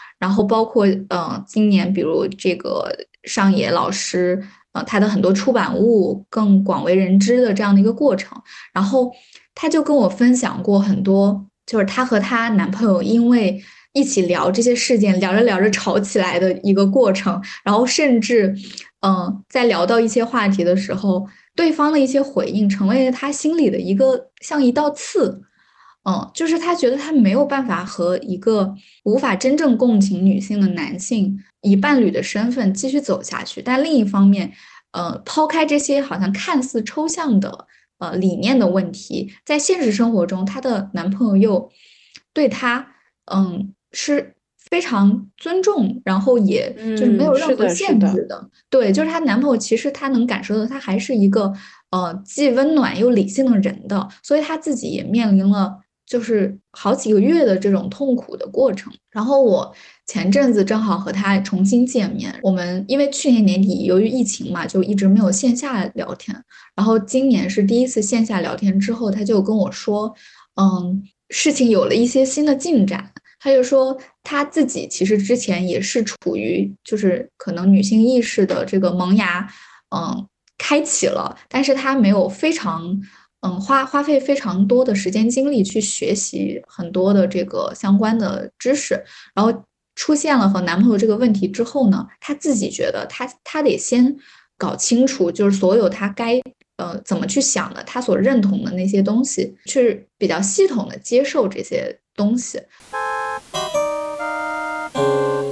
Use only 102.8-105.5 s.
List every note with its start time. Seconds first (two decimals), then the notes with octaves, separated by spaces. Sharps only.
102.93 A4 C5 G#5
103.54 F#4 G4 D#5 E5 B5 C6
103.74 D#4 D5
104.19 D#4 F5
104.95 C#3 C4 D4 C5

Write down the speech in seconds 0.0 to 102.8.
然后包括，嗯，今年比如这个上野老师，呃，他的很多出版物更广为人知的这样的一个过程，然后。她就跟我分享过很多，就是她和她男朋友因为一起聊这些事件，聊着聊着吵起来的一个过程。然后甚至，嗯，在聊到一些话题的时候，对方的一些回应成为了她心里的一个像一道刺。嗯，就是她觉得她没有办法和一个无法真正共情女性的男性以伴侣的身份继续走下去。但另一方面，呃，抛开这些好像看似抽象的。呃，理念的问题，在现实生活中，她的男朋友又对她，嗯，是非常尊重，然后也就是没有任何限制的。对，就是她男朋友，其实她能感受到，他还是一个呃既温暖又理性的人的，所以她自己也面临了就是好几个月的这种痛苦的过程。然后我。前阵子正好和他重新见面，我们因为去年年底由于疫情嘛，就一直没有线下聊天。然后今年是第一次线下聊天之后，他就跟我说，嗯，事情有了一些新的进展。他就说他自己其实之前也是处于就是可能女性意识的这个萌芽，嗯，开启了，但是他没有非常，嗯，花花费非常多的时间精力去学习很多的这个相关的知识，然后。出现了和男朋友这个问题之后呢，她自己觉得她她得先搞清楚，就是所有她该呃怎么去想的，她所认同的那些东西，去比较系统的接受这些东西。